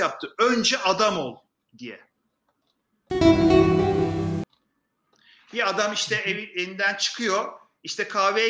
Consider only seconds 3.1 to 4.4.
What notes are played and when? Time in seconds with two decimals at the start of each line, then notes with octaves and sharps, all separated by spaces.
3.11 F#4
3.21 G2 E4
3.41 E3
3.50 F#4
3.60 G2
3.79 G2 G4
3.98 E3
4.17 G2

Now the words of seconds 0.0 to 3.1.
yaptı. Önce adam ol diye.